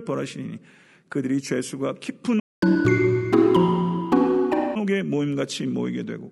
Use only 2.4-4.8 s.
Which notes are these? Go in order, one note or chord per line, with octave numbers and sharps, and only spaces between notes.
F#3 D4 E4 F#6
A#2 F#4 C7
A#3 C4 E4 F#4 G#4
F3 A#5 B5
B3 C#4 F#4 B4
D#4 D5 G5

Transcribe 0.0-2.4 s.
벌하시니 그들이 죄수가 깊은